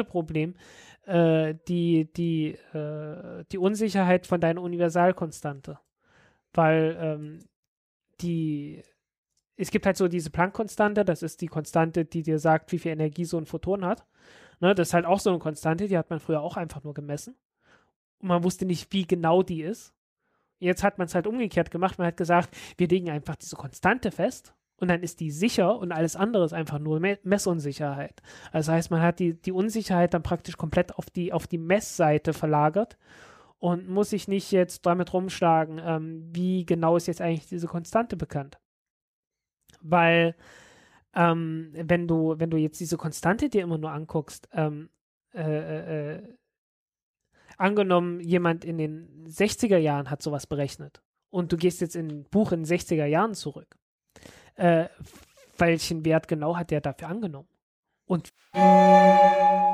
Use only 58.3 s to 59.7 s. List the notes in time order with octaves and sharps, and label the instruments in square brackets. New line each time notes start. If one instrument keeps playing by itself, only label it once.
[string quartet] F#3 D5 [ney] G#5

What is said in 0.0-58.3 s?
Problem, äh, die, die, äh, die Unsicherheit von deiner Universalkonstante. Weil ähm, die, es gibt halt so diese Planck-Konstante, das ist die Konstante, die dir sagt, wie viel Energie so ein Photon hat. Ne, das ist halt auch so eine Konstante, die hat man früher auch einfach nur gemessen. Und man wusste nicht, wie genau die ist. Jetzt hat man es halt umgekehrt gemacht. Man hat gesagt, wir legen einfach diese Konstante fest Und dann ist die sicher und alles andere ist einfach nur Me Messunsicherheit. Also das heißt, man hat die, die Unsicherheit dann praktisch komplett auf die, auf die Messseite verlagert und muss sich nicht jetzt damit rumschlagen, ähm, wie genau ist jetzt eigentlich diese Konstante bekannt. Weil ähm, wenn du, wenn du jetzt diese Konstante dir immer nur anguckst, ähm, äh, äh, äh angenommen, jemand in den 60er Jahren hat sowas berechnet und du gehst jetzt in ein Buch in den 60er Jahren zurück, äh, welchen Wert genau hat der dafür angenommen? Und